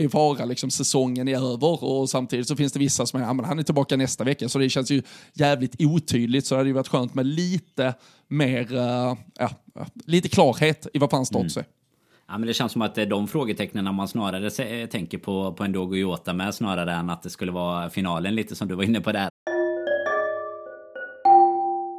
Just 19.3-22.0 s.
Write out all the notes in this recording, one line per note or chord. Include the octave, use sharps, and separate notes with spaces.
F4 D#5
C5
D5
G#4 D#5
G#4
C5
C5
F4 G5
F4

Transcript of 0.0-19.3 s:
i fara, liksom säsongen är över och samtidigt så finns det vissa som är, ja men han är tillbaka nästa vecka så det känns ju jävligt otydligt så det hade ju varit skönt med lite mer, ja, lite klarhet i vad fan status är. Mm. Ja, men det känns som att det är de frågetecknen man snarare eh, tänker på, på en Dogo Jota med snarare än att det skulle vara finalen lite som du var inne på där.